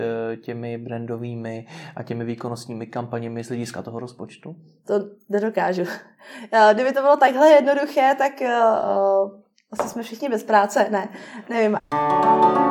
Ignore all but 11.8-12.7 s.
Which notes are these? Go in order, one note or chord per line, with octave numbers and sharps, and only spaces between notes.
D3
F#3
A3
F3
C#4